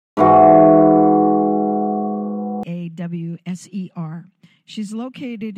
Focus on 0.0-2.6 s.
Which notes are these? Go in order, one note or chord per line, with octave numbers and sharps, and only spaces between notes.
G#2 E3 F#4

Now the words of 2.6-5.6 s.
A W S E R. She's located